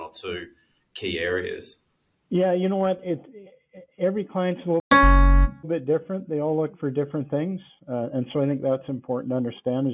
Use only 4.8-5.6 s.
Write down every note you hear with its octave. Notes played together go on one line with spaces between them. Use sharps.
C#4
F#1